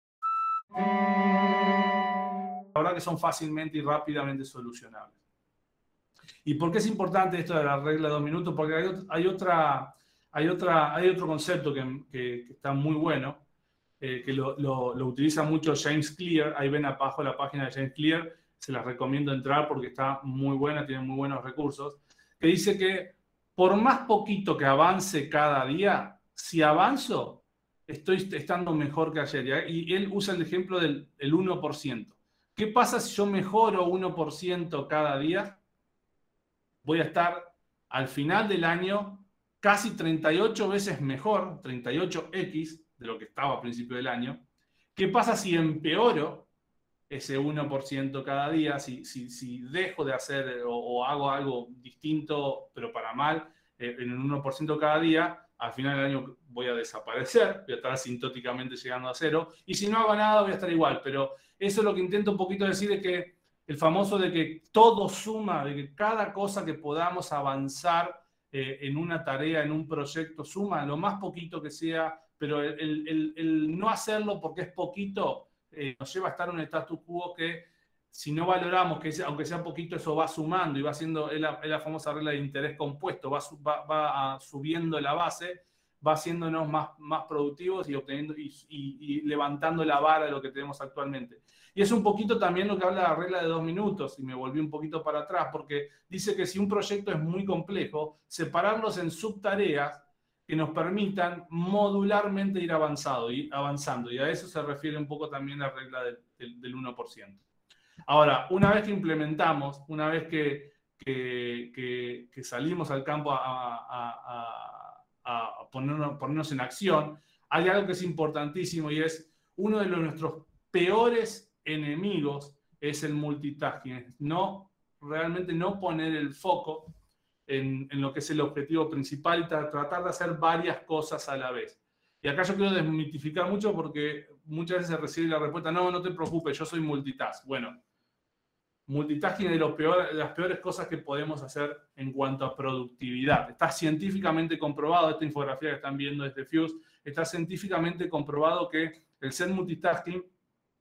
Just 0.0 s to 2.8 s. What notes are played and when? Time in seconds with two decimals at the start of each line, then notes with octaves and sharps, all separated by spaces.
0.22 E6
0.74 G3 G#3 D5 F#5 B5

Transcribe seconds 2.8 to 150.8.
verdad que son fácilmente y rápidamente solucionables. ¿Y por qué es importante esto de la regla de dos minutos? Porque hay, otra, hay, otra, hay otro concepto que, está muy bueno, eh, que lo, lo, utiliza mucho James Clear. Ahí ven abajo la página de James Clear. Se las recomiendo entrar porque está muy buena, tiene muy buenos recursos. Que dice que por más poquito que avance cada día, si avanzo, estoy estando mejor que ayer. Y él usa el ejemplo del 1%. ¿Qué pasa si yo mejoro 1% cada día? Voy a estar al final del año casi 38 veces mejor, 38x de lo que estaba a principio del año. ¿Qué pasa si empeoro ese 1% cada día? Si, si, dejo de hacer o, hago algo distinto, pero para mal, eh, en un 1% cada día, al final del año voy a desaparecer, voy a estar asintóticamente llegando a cero, y si no hago nada voy a estar igual, pero eso es lo que intento un poquito decir, es que el famoso de que todo suma, de que cada cosa que podamos avanzar eh, en una tarea, en un proyecto, suma, lo más poquito que sea, pero el, no hacerlo porque es poquito eh, nos lleva a estar en un status quo que si no valoramos que aunque sea poquito, eso va sumando y va haciendo, es la, famosa regla de interés compuesto, va, va, subiendo la base, va haciéndonos más, más productivos y, obteniendo, y, levantando la vara de lo que tenemos actualmente. Y es un poquito también lo que habla la regla de dos minutos, y me volví un poquito para atrás, porque dice que si un proyecto es muy complejo, separarlos en subtareas que nos permitan modularmente ir avanzado, y avanzando. Y a eso se refiere un poco también la regla del, del 1%. Ahora, una vez que implementamos, una vez que, salimos al campo a, ponernos, en acción, hay algo que es importantísimo y es uno de nuestros peores enemigos es el multitasking. No, realmente no poner el foco en, lo que es el objetivo principal tratar de hacer varias cosas a la vez. Y acá yo quiero desmitificar mucho porque muchas veces se recibe la respuesta, no, no te preocupes, yo soy multitask. Bueno, multitasking es de, de las peores cosas que podemos hacer en cuanto a productividad. Está científicamente comprobado, esta infografía que están viendo desde Fuse, está científicamente comprobado que el ser multitasking